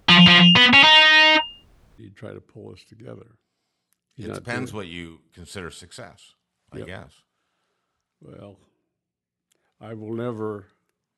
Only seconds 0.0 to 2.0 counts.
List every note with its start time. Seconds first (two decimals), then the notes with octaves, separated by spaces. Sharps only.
0.09 F3
0.28 F3
0.56 B3
0.73 C#4
0.84 D#4